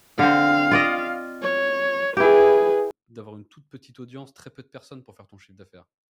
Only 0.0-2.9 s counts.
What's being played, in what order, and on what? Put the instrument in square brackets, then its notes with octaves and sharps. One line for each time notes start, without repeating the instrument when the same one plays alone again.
[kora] D3 C4 [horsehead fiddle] F5
[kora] F4 D5 D#5
[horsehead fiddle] C#5
[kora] E4 G4 [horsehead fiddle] G#4 B4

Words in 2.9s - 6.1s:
d'avoir une toute petite audience, très peu de personnes pour faire ton chiffre d'affaires.